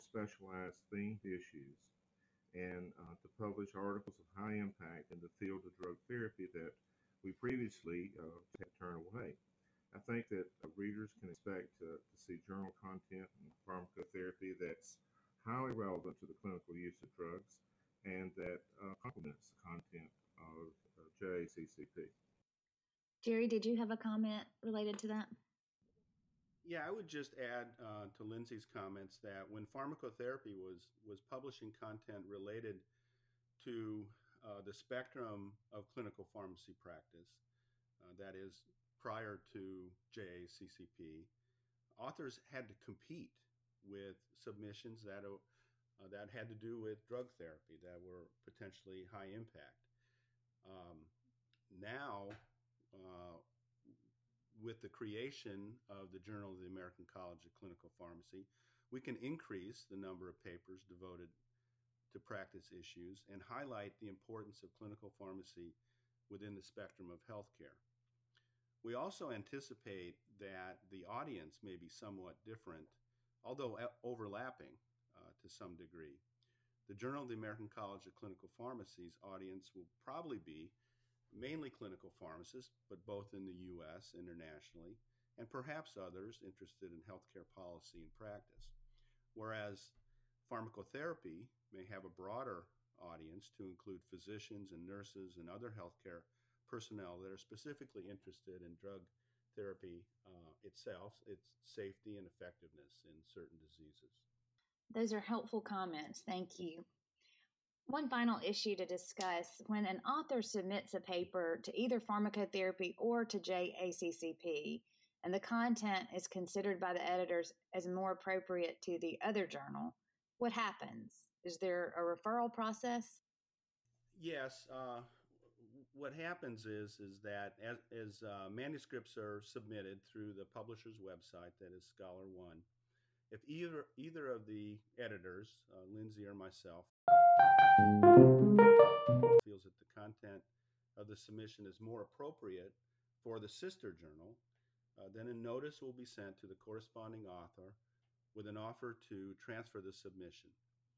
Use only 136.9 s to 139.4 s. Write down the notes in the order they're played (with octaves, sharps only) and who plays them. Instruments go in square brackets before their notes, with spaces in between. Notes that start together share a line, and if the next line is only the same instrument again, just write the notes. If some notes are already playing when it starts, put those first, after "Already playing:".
[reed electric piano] F5
G5
G5
G#2
F4
C3
G#3
A#4
D5
B2
A#4